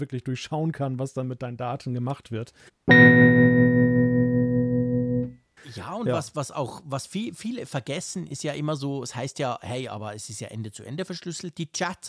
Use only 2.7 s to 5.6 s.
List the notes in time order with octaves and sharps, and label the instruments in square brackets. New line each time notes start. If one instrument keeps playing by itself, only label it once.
[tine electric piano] A1 B2 B3 B4 A#6